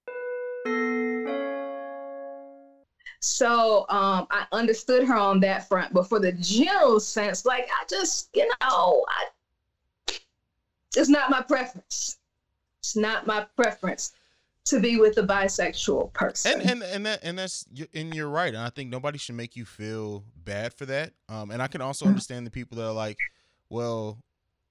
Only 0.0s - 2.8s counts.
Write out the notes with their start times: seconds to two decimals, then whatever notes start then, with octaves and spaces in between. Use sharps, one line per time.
0.08 B4
0.65 B3 A4 A#6 C7
1.26 C#4 C#5 F5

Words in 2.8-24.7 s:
So um I understood her on that front, but for the general sense, like I just, you know, I it's not my preference. It's not my preference to be with a bisexual person. and and and that and that's and you're right and i think nobody should make you feel bad for that um and i can also Mhm. understand the people that are like well